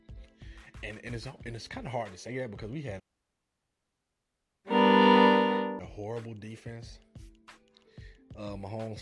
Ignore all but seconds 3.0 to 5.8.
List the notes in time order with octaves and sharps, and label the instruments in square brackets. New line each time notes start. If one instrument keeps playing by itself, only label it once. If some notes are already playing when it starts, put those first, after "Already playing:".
[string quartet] G3 B3 D4 A#4